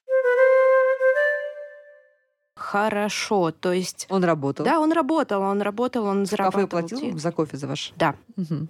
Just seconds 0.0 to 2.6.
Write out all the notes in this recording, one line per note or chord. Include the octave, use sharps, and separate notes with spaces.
C5
B4
C5
C5
D5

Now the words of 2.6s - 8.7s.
хорошо. То есть... Он работал? Да, он работал. Он работал, он в зарабатывал. кафе платил за кофе за ваш? Да. Угу.